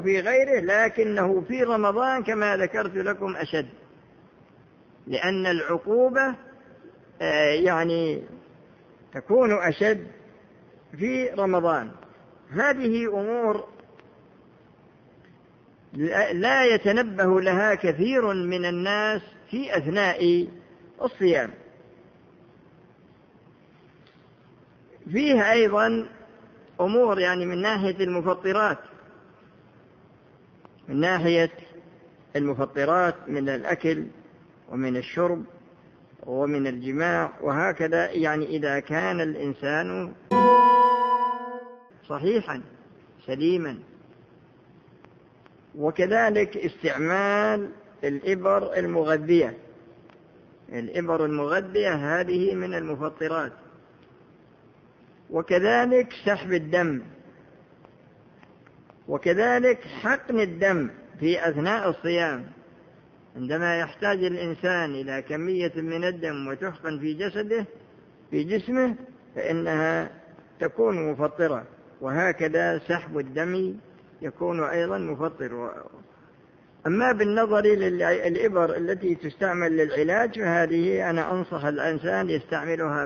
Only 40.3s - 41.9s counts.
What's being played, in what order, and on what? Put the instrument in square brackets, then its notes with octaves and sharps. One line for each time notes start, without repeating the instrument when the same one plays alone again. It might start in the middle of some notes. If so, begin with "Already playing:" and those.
[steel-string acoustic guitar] A#3 B3 B4 [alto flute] B5